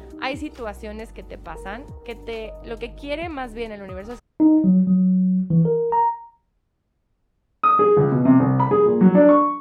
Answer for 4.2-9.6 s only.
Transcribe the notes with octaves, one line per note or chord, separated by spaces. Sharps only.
D#4
F#3
F#3
E3
A#4
A#5
D#6
G#4
C#2
B2
C3
C2
B5
G#4
A#2
F#3
D4
C#6